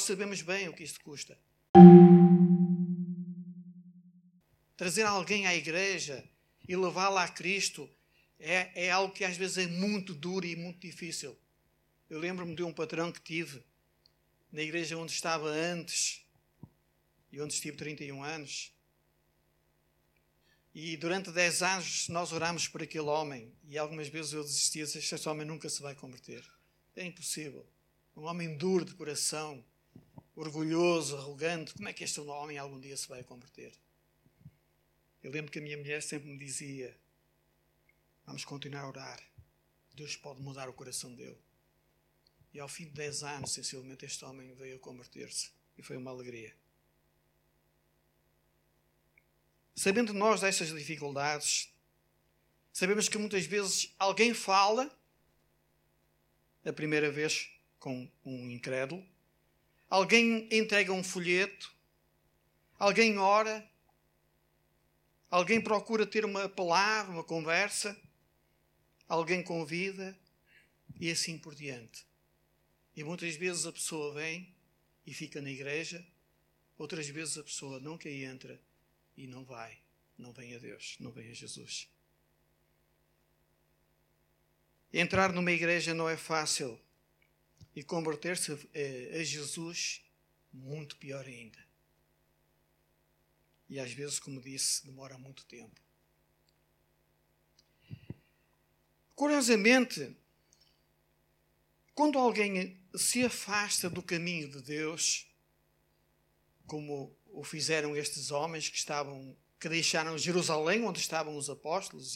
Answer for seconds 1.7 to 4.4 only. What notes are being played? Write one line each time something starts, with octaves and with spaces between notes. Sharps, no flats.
F3 F#3 F4 G5